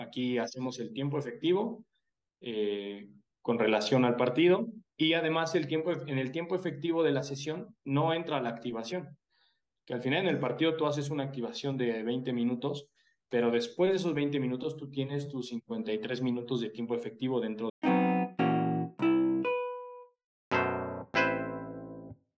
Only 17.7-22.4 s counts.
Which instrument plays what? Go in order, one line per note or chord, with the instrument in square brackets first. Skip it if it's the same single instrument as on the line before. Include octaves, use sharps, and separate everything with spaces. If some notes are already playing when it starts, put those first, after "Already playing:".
[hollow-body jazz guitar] F#3 B3 C4 D#4
A#2 E3 A#3 C#4 F#4
C2 E4
B4
[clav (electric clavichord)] F#2 B2 F#3 A3 C5
A1 C4 E4 B4 C5 E5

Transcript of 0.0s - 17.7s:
Aquí hacemos el tiempo efectivo eh, con relación al partido y además el tiempo, en el tiempo efectivo de la sesión no entra la activación, que al final en el partido tú haces una activación de 20 minutos, pero después de esos 20 minutos tú tienes tus 53 minutos de tiempo efectivo dentro